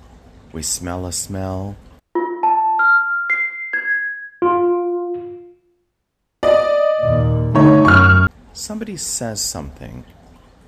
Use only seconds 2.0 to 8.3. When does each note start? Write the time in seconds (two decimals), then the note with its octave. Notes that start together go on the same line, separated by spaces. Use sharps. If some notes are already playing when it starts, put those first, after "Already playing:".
2.15 F4
2.43 A5
2.79 F6
3.30 C7
3.73 G#6
4.42 F4
6.43 D5 D#5
7.00 D#2 A#2
7.55 D3 A3 D#4 C#5
7.85 F#2 C#6 F6